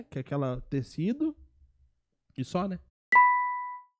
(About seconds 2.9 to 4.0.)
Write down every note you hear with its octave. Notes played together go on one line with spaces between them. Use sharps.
B5 B6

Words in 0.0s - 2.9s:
Que é aquela tecido. E só, né?